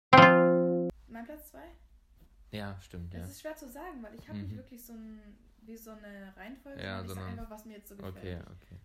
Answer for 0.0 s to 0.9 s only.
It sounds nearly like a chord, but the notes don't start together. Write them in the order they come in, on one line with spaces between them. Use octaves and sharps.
C4 F3 F4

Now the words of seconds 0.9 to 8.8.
mein Platz 2? Ja, stimmt, ja. Es ist schwer zu sagen, weil ich habe Mhm. nicht wirklich so ein, wie so eine Reihenfolge. Ja, sondern ich sag sondern- einfach, was mir jetzt so gefällt. Okay, okay.